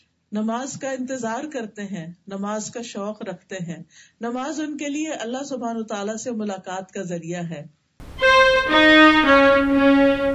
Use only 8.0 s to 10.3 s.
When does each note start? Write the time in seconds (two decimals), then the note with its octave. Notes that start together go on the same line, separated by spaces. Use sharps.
8.19 C5
8.69 D#4
9.24 C#4
9.73 C#4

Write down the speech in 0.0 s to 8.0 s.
نماز کا انتظار کرتے ہیں، نماز کا شوق رکھتے ہیں۔ نماز ان کے لیے اللہ سبحان تعالیٰ سے ملاقات کا ذریعہ ہے۔